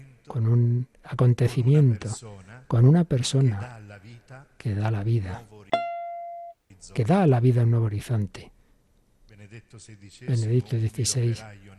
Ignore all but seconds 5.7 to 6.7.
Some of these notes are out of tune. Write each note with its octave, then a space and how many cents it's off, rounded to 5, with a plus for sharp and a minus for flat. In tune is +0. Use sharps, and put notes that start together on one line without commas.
F5 -25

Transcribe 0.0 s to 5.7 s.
con un acontecimiento, con una persona que da la vida,